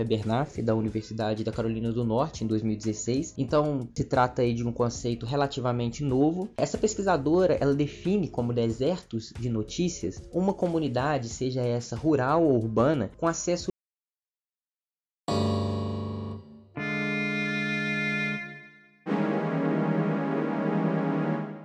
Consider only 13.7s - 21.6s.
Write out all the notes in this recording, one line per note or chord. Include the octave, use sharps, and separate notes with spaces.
D2 G2 C#4
D3 G#3 F4
D#3 E3 G3 G#3 A#3 C#4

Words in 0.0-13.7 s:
Bernaf, da Universidade da Carolina do Norte, em 2016. Então, se trata aí de um conceito relativamente novo. Essa pesquisadora, ela define como desertos de notícias uma comunidade, seja essa rural ou urbana, com acesso